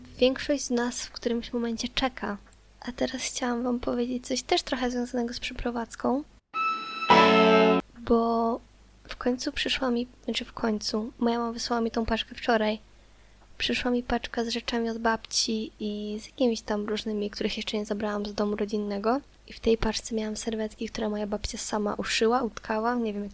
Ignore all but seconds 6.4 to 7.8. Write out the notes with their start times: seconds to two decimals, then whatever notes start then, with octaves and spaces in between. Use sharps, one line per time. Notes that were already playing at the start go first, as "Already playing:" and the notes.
6.55 E6
7.10 F#2 A3 B5